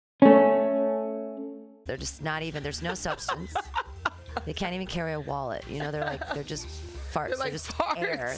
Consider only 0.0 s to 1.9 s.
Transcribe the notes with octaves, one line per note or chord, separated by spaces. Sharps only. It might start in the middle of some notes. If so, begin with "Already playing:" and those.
A3 C#4